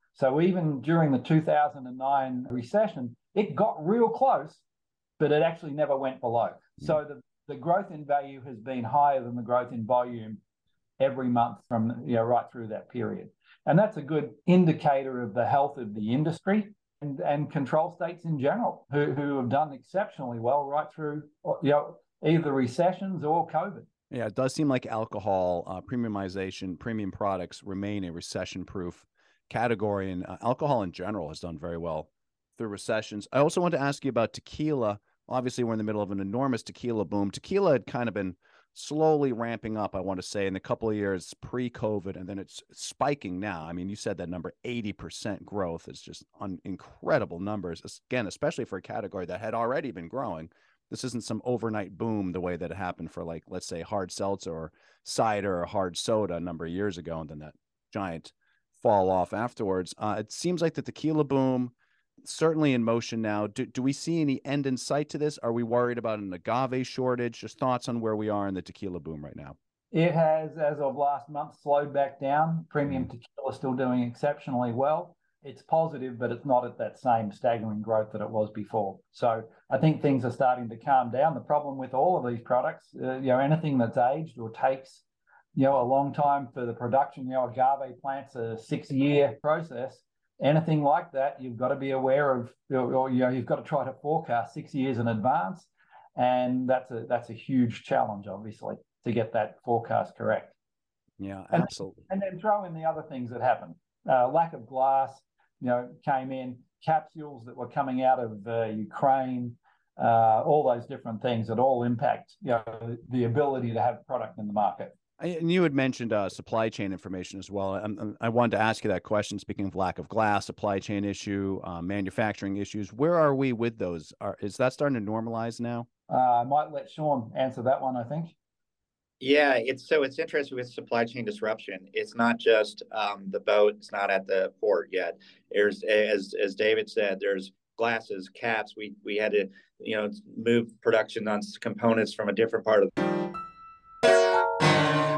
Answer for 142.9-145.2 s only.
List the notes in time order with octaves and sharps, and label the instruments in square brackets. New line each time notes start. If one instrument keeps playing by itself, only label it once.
[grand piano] D#3 F3 G3
E6
[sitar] A#3 F#4 [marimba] A#4 C#5 E5
[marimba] A5 A#5 F6
[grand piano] G2 F3 C#7 [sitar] A#2 D3 D#3
[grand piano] C#4 D4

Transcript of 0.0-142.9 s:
So even during the 2009 recession, it got real close, but it actually never went below. Mm. So the, the growth in value has been higher than the growth in volume every month from you know right through that period. And that's a good indicator of the health of the industry and, and control states in general who, who have done exceptionally well right through you know either recessions or COVID. Yeah, it does seem like alcohol uh, premiumization, premium products remain a recession-proof category, and uh, alcohol in general has done very well through recessions. I also want to ask you about tequila. Obviously, we're in the middle of an enormous tequila boom. Tequila had kind of been slowly ramping up, I want to say, in a couple of years pre COVID, and then it's spiking now. I mean, you said that number 80% growth is just un- incredible numbers. Again, especially for a category that had already been growing. This isn't some overnight boom the way that it happened for, like, let's say, hard seltzer or cider or hard soda a number of years ago, and then that giant fall off afterwards. Uh, it seems like the tequila boom certainly in motion now. Do, do we see any end in sight to this? Are we worried about an agave shortage? Just thoughts on where we are in the tequila boom right now. It has, as of last month, slowed back down. Premium mm-hmm. tequila still doing exceptionally well. It's positive, but it's not at that same staggering growth that it was before. So I think things are starting to calm down. The problem with all of these products, uh, you know, anything that's aged or takes, you know, a long time for the production, you know, agave plants a six-year process anything like that, you've got to be aware of, or, you know, you've got to try to forecast six years in advance, and that's a that's a huge challenge, obviously, to get that forecast correct. Yeah, and, absolutely. And then throw in the other things that happened. Uh, lack of glass, you know, came in. Capsules that were coming out of uh, Ukraine, uh, all those different things that all impact, you know, the ability to have product in the market. And you had mentioned uh, supply chain information as well. I, I wanted to ask you that question. Speaking of lack of glass, supply chain issue, uh, manufacturing issues, where are we with those? Are, is that starting to normalize now? Uh, I might let Sean answer that one. I think. Yeah, it's so it's interesting with supply chain disruption. It's not just um, the boat; it's not at the port yet. There's, as as David said, there's glasses, caps. We we had to you know move production on components from a different part of